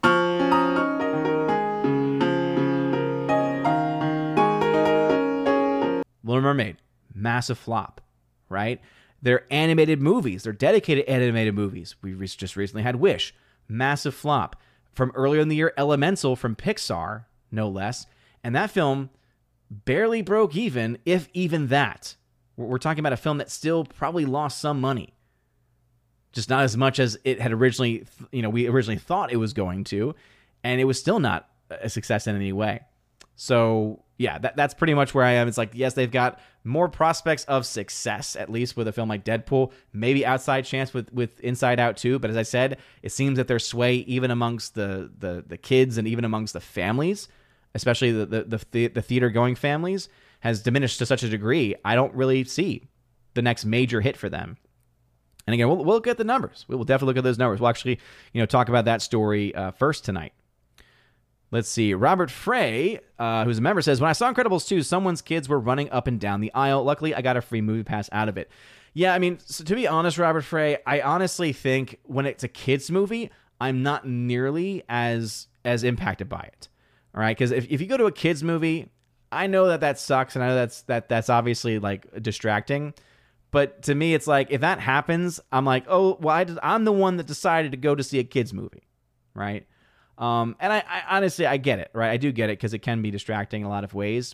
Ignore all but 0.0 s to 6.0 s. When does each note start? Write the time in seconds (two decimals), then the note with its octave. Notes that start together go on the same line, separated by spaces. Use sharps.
0.03 F3 C#6 F6
0.39 C#4
0.51 A#5 D#6
0.76 D#4 C#6 F6
1.00 A#4 D#5
1.13 D#3
1.25 A#4
1.48 G#3 G#4
1.84 C#3
2.21 F3
2.57 C#3
2.93 C#3 A#4
3.28 C#4 D#5 G#5
3.65 D#3 F5 A#5
4.01 D#3
4.37 G#3 G#5 C#6
4.61 A#4
4.74 D#4
4.85 A#4
5.09 C#4 A#4
5.46 C#4 G#4 C#5
5.82 F3 A#4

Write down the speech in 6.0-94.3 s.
Little Mermaid, massive flop, right? They're animated movies. They're dedicated animated movies. We just recently had Wish, massive flop. From earlier in the year, Elemental from Pixar, no less. And that film barely broke even, if even that. We're talking about a film that still probably lost some money. Just not as much as it had originally, you know, we originally thought it was going to. And it was still not a success in any way. So yeah, that, that's pretty much where I am. It's like, yes, they've got more prospects of success, at least with a film like Deadpool. Maybe outside chance with, with Inside Out too. But as I said, it seems that their sway even amongst the the, the kids and even amongst the families, especially the the, the, the theater going families, has diminished to such a degree. I don't really see the next major hit for them. And again, we'll, we'll look at the numbers. We will definitely look at those numbers. We'll actually, you know, talk about that story uh, first tonight. Let's see. Robert Frey, uh, who's a member, says When I saw Incredibles 2, someone's kids were running up and down the aisle. Luckily, I got a free movie pass out of it. Yeah, I mean, so to be honest, Robert Frey, I honestly think when it's a kids movie, I'm not nearly as as impacted by it. All right, because if, if you go to a kids movie, I know that that sucks, and I know that's that that's obviously like distracting. But to me, it's like if that happens, I'm like, oh, well, I, I'm the one that decided to go to see a kids movie, right? Um, and I, I, honestly, I get it, right? I do get it because it can be distracting in a lot of ways.